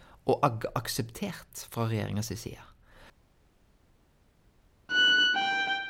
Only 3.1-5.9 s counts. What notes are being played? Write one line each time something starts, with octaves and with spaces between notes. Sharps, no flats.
F#6
G5